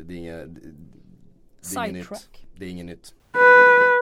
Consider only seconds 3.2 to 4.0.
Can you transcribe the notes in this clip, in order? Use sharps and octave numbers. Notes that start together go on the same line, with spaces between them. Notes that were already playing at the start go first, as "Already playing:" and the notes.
B4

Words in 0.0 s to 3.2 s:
det är inget, det, det är inget nytt. Det är inget nytt.